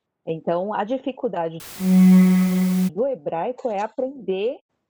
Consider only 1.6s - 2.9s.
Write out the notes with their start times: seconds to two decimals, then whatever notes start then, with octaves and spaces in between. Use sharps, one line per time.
1.77 F#3